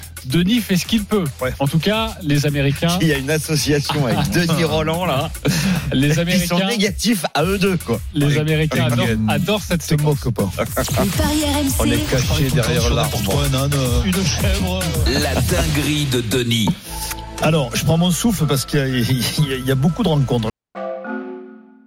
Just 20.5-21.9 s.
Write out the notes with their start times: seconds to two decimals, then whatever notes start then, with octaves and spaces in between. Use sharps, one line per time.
20.75 G3 F4 C5 E5 G5 D6
21.05 A3 C4 F#4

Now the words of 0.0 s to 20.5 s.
Denis fait ce qu'il peut. Ouais. En tout cas, les Américains, Il y a une association avec Denis Roland là. les Ils sont Américains, négatifs à eux deux quoi. les Américains avec adorent, adorent cette Se séquence. moque pas. Les paris On est RMC, caché derrière l'arbre. Euh, une chèvre. La dinguerie de Denis. Alors, je prends mon souffle parce qu'il y, a- y y beaucoup de rencontres.